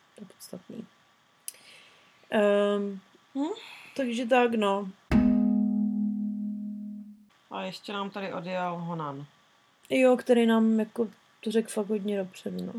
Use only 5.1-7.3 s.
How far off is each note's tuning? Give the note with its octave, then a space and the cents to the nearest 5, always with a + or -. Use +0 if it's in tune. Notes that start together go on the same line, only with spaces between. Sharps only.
G#3 +0 B3 +0